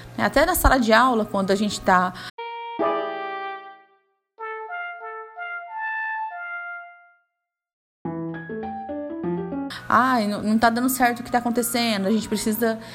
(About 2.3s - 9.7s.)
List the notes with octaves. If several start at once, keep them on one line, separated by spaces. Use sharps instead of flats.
A#4
E4 G4 G#4 D5
A4
F5
A4
F5
A5
F5
E3
G#6
A3
G5
D4
E4
F3
G4
C#4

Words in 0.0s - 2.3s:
Até na sala de aula, quando a gente está,